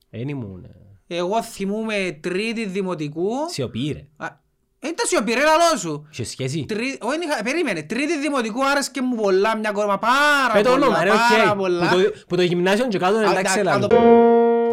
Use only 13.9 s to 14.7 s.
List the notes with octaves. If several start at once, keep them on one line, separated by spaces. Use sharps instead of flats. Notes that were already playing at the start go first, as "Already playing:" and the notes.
A#3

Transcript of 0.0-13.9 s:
Εν ήμουν. ε, Εγώ θυμούμαι τρίτη δημοτικού... Σιωπή ρε. Α, Ε, ήταν σιωπή ρε λαλό σου. Είχε σχέση; Τρί- όχι, είχα- Περίμενε, τρίτη δημοτικού άρεσκε μου πολλά, μια κορούα πάρα Πες το πολλά, όνομα ρε, πάρα οκ. πολλά. Που το- Που το γυμνάσιο και κάτω είναι Α, εντάξει να- Να το έλα.